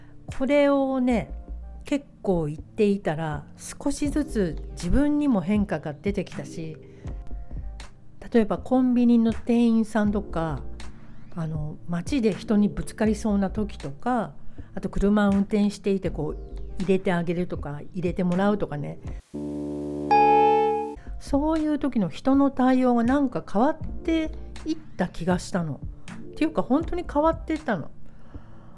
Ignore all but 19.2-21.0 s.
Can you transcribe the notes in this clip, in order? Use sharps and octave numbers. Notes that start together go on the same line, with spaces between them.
D2
A4 G#5